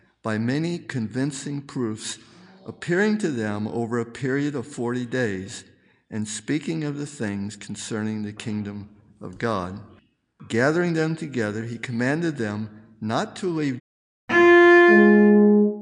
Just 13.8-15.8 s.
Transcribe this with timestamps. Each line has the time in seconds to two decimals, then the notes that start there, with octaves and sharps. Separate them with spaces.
14.30 F4
14.91 G#3